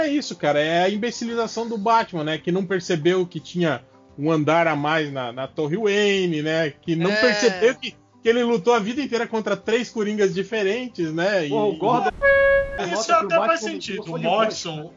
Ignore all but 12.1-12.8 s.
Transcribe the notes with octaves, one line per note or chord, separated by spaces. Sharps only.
C#5